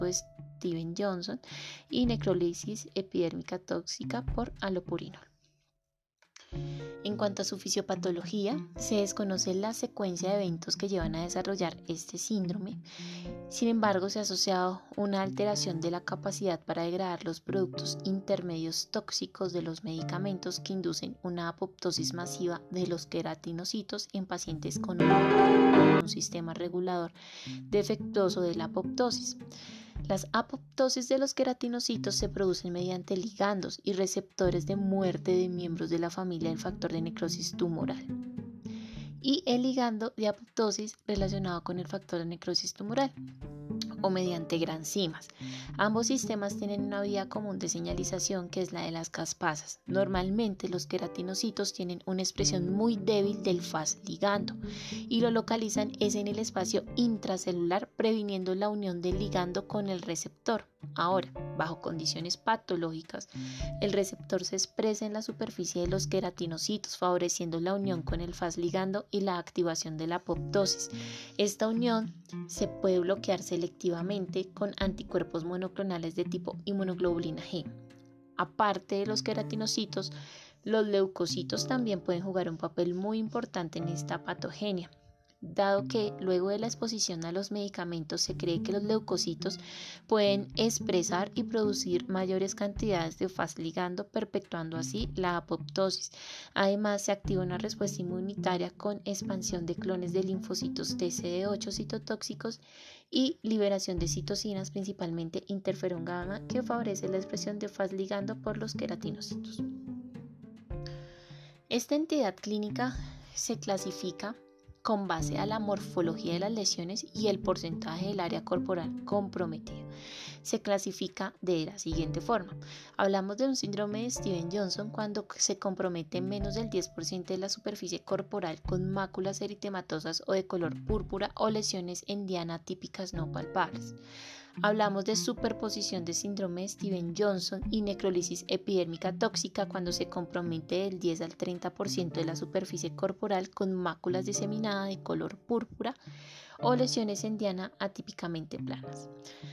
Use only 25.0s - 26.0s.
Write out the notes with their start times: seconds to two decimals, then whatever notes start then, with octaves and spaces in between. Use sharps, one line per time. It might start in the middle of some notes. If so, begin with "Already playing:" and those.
Already playing: F2 D#3 G3
25.10 G4
25.30 G#4
25.38 G4
25.45 G#4
25.73 G#2 D#3 G3